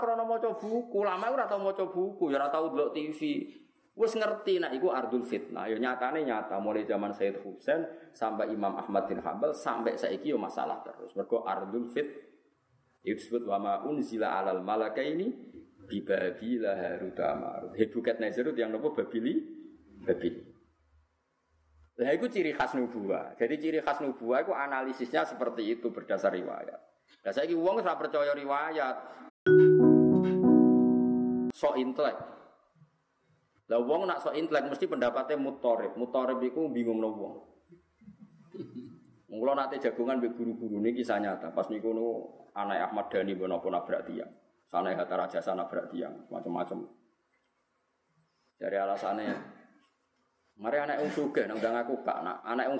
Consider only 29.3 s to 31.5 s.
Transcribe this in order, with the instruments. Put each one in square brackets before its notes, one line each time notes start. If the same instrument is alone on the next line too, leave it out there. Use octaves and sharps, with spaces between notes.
[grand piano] D#3 [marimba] F#4
[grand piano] B3 D#4
F#3
B3 D#4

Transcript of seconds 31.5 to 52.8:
sok intelek. Lah wong nak sok intelek mesti pendapatnya mutorib. Mutorib iku bingung no wong. Mula nate jagongan be guru-guru ini kisah nyata. Pas niku nu anak Ahmad Dhani bono pun nabrak tiang. Sana Hatta Raja sana nabrak tiang, macam-macam. Dari alasannya, mari anak yang suga, nang aku kak, nak anak yang